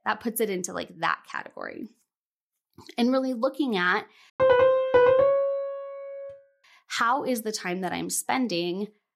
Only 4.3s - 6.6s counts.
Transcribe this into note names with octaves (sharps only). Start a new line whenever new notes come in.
C5
B4
C5
B4
C5
C#5